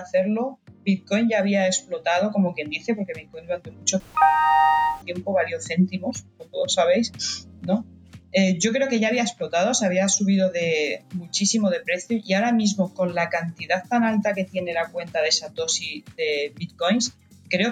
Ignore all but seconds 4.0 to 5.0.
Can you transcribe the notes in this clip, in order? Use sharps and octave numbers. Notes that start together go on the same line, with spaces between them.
G5 A#5 D#6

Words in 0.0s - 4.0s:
hacerlo, Bitcoin ya había explotado, como quien dice, porque Bitcoin durante mucho